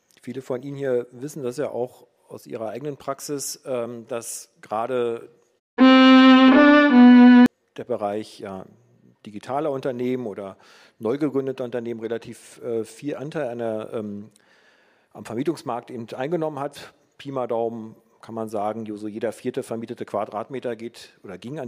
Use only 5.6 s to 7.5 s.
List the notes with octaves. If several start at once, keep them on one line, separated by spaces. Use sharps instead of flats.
C4
D4
B3